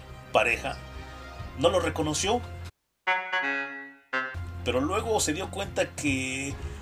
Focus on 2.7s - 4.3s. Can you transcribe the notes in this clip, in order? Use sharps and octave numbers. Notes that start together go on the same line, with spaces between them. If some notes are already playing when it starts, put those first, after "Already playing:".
F#3
F#3
C#3
C3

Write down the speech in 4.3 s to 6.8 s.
pero luego se dio cuenta que